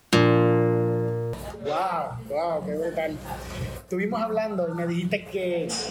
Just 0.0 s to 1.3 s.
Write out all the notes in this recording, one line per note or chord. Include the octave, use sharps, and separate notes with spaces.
A#2 F3 D4